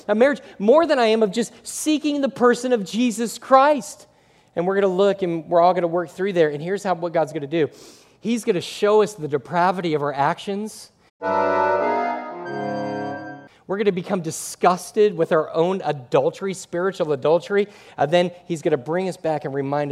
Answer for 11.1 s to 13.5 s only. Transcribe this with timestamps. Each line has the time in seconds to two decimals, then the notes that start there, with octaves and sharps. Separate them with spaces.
11.22 G2 F#3 D4 A#4 B4 E5
11.80 B3 D#4 G#4 F5
12.30 F3
12.45 G#2 C#3 G6